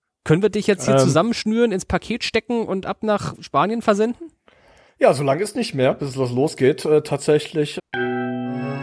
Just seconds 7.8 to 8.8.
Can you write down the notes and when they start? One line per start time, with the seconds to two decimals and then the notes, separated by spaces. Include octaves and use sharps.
7.94 B2 F#4 E5 G5
8.43 C#3 C#5 E7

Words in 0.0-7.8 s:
Können wir dich jetzt hier ähm, zusammenschnüren, ins Paket stecken und ab nach Spanien versenden? Ja, so lange ist nicht mehr, bis es losgeht. Äh, tatsächlich